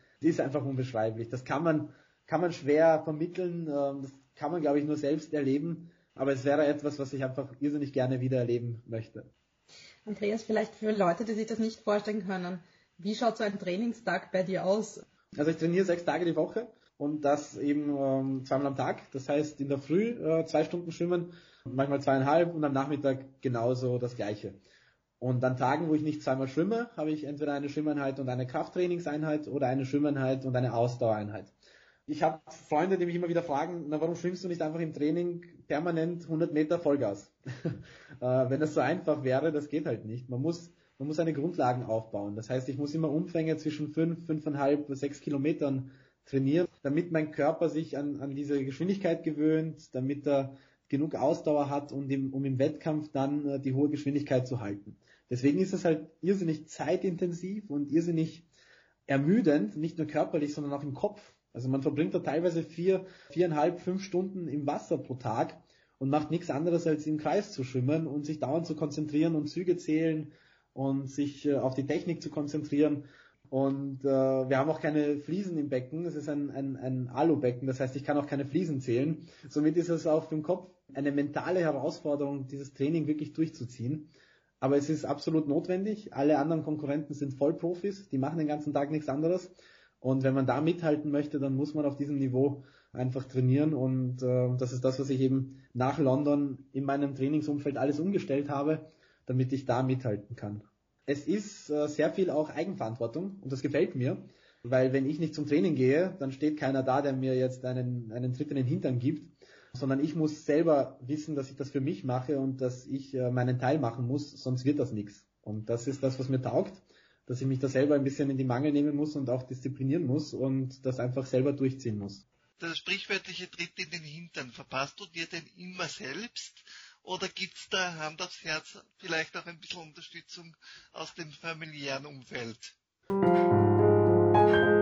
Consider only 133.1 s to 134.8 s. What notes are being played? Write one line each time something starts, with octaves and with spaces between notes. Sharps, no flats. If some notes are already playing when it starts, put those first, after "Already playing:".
Already playing: G3
F3 F5
G#2
G#3
F3
G#3 G#5
G6
G#3